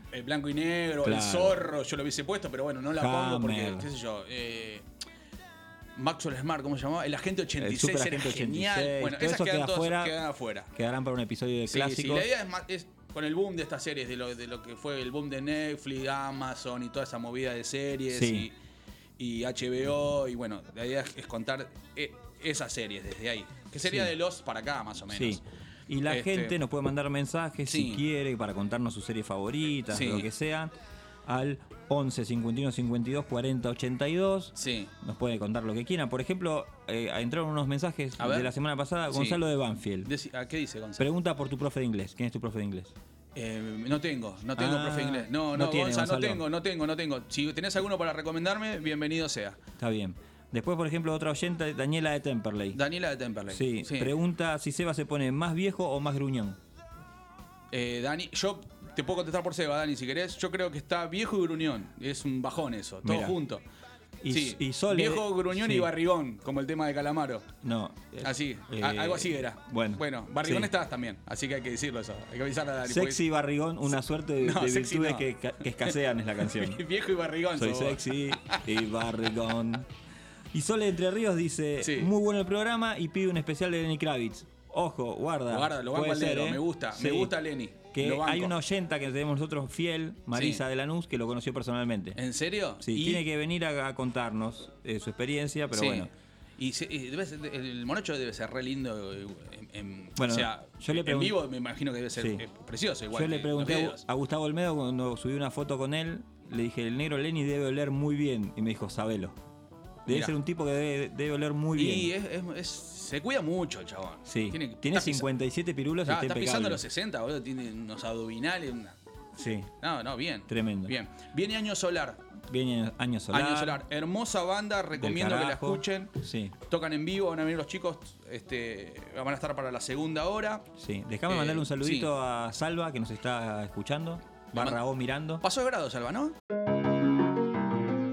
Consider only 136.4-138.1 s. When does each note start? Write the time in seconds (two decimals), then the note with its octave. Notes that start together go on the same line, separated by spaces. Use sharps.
136.50 G#3
136.67 C#2
136.84 C#2
137.02 C#3
137.19 F#3
137.36 A#3
137.54 C2
137.71 A#2
137.88 C4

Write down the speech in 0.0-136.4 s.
el, el blanco y negro, Claro. el zorro, yo lo hubiese puesto, pero bueno, no la pongo porque, Hammer. qué sé yo. eh, Maxwell Smart, ¿cómo se llamaba? El agente 86 El era Superagente genial. 86, Bueno, esas quedan, queda todas- afuera. quedan afuera. Quedarán para un episodio de Sí, sí, clásicos. la idea es, es con el boom de estas series, de lo, de lo que fue el boom de Netflix, Amazon y toda esa movida de series Sí. y, y HBO. Y bueno, la idea es, contar eh, esas series desde ahí. Que sería Sí. de los para acá, más o menos. Sí. Y la Este, gente nos puede mandar mensajes si quiere para contarnos sus series favoritas, lo que sea, al 11 51 52 40 82. Sí. Nos puede contar lo que quieran. Por ejemplo, eh, entraron unos mensajes de la semana pasada. Sí. Gonzalo de Banfield. ¿a ¿Qué dice Gonzalo? Pregunta por tu profe de inglés. ¿Quién es tu profe de inglés? Eh, no tengo, no tengo Ah, profe de inglés. No, no no, tiene, Gonza, no Gonzalo. tengo, no tengo, no tengo. Si tenés alguno para recomendarme, bienvenido sea. Está bien. Después, por ejemplo, otra oyente, Daniela de Temperley. Daniela de Temperley. Sí, pregunta si Seba se pone más viejo o más gruñón. Eh, Dani, yo te puedo contestar por Seba, Dani, si querés. Yo creo que está viejo y gruñón. Es un bajón eso, todo Mira. junto. Y- sí, y Sole- viejo, gruñón y barrigón, como el tema de Calamaro. No. eh, Así, eh, a- algo así era. Bueno. Bueno, barrigón sí. estás también, así que hay que decirlo eso. Hay que avisarle a Dani. Sexy y barrigón, una suerte de, No, de sexy virtudes no. que, ca- que escasean es la canción. viejo y barrigón. Soy sexy y barrigón. Y Sole Entre Ríos dice, muy bueno el programa y pide un especial de Lenny Kravitz. Ojo, guarda. Guarda, lo ser, dedo, ¿eh? me gusta, me gusta Lenny. Que hay una oyenta que tenemos nosotros fiel, Marisa Sí. de Lanús, que lo conoció personalmente. ¿En serio? Sí, Y- tiene que venir a, a contarnos eh, su experiencia, pero Sí. bueno. Y, se- y debe ser- el monocho debe ser re lindo. eh, En, en- Bueno, o sea, yo le en vivo me imagino que debe ser Sí. eh, precioso. Igual Yo le pregunté a Gustavo Olmedo cuando subí una foto con él, le dije, el negro Lenny debe oler muy bien. Y me dijo, sabelo. Debe Mirá. ser un tipo que debe, debe oler muy bien. Y es, es- es- se cuida mucho el chabón. Sí, tiene, está pisa- 57 pirulos y está está impecable. pisando los 60, boludo. Tiene unos abdominales. una- Sí, No, no, bien. Tremendo. Bien. Viene Año Solar. viene Año Solar. Año Solar. Hermosa banda, del recomiendo que la carajo. escuchen. Sí, Tocan en vivo, van a venir los chicos. Este, van a estar para la segunda hora. sí. Déjame Eh, mandarle un saludito sí. a Salva, que nos está escuchando. Barra O mirando. Pasó de grado, Salva, ¿no?